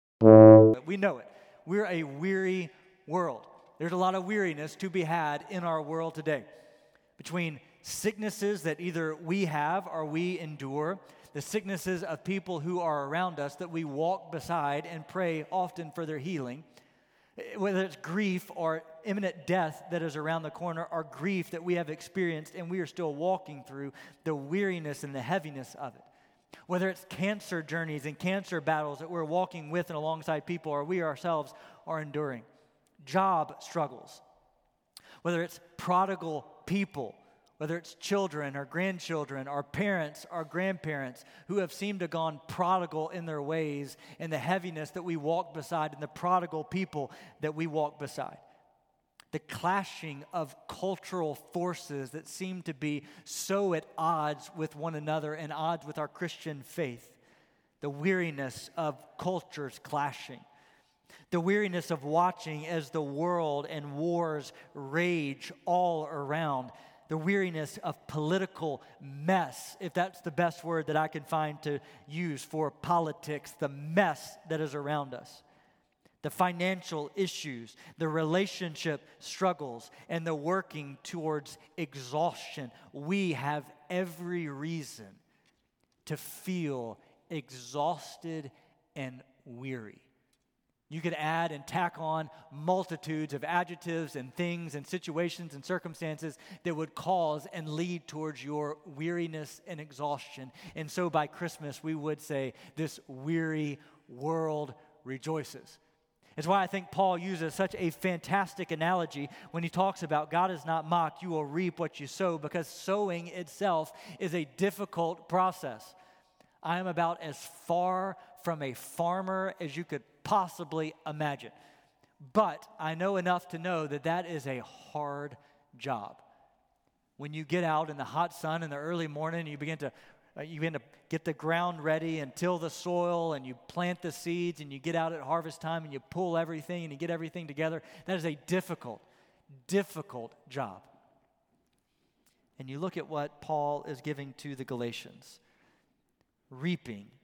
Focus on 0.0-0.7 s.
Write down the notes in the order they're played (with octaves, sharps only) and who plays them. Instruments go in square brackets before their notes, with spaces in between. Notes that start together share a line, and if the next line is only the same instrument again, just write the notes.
[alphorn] A2